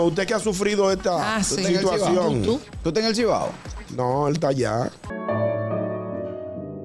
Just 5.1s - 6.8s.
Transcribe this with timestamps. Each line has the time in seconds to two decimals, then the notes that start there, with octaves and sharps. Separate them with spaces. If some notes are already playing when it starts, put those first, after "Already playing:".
Already playing: F#3 A3 C#5
5.28 A2 D5
5.71 F#3 A3 D#5
6.13 F#2
6.54 D3 G3 B3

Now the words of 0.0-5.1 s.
Usted que ha sufrido esta Ah, ¿Tú sí. estás en situación. ¿Tú? ¿Tú estás en el Cibao? No, él está allá.